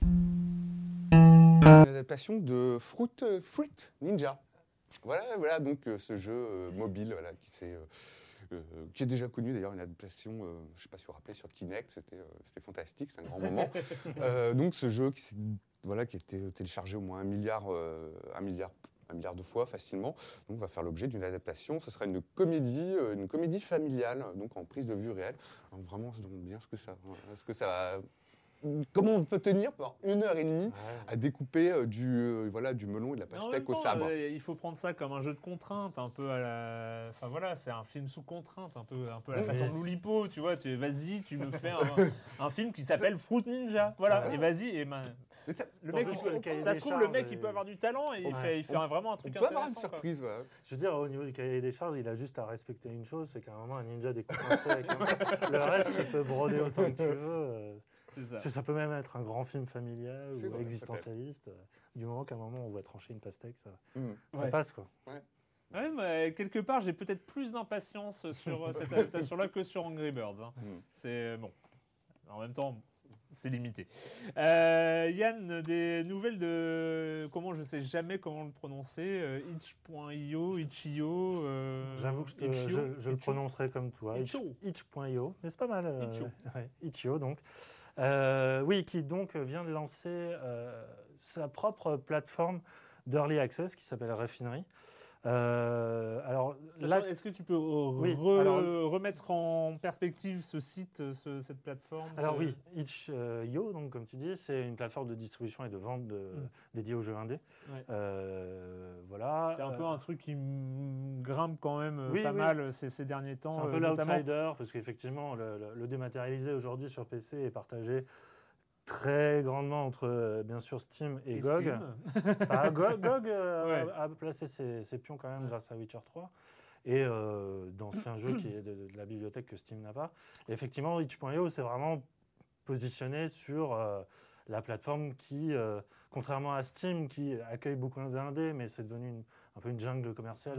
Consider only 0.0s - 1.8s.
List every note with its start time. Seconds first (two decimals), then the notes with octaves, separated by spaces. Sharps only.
0.02 F3
1.12 E3
1.62 D3
1.65 D#3